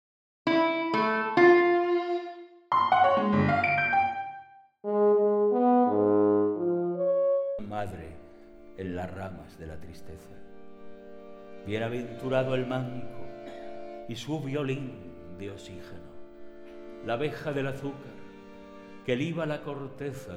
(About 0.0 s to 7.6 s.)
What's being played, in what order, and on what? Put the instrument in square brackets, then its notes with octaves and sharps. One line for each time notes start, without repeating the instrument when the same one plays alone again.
[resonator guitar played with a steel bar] E4
A3
F4
[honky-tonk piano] C6
F#5
C#5
G#3
G1
F5
D7
G6
G5
[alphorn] G#3
G#3
B3
G#2
F3
C#5